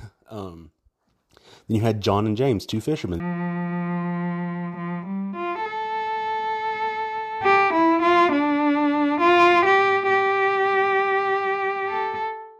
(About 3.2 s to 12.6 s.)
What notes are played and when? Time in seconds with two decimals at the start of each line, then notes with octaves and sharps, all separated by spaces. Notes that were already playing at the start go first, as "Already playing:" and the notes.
Already playing: F3
4.77 F3
5.06 G3
5.36 F4
5.65 A4
7.43 G4
7.73 E4
8.02 F4
8.32 D4
9.21 F4
9.65 G4
10.10 G4
11.88 A4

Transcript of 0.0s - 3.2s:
Um, then you had John and James, two fishermen.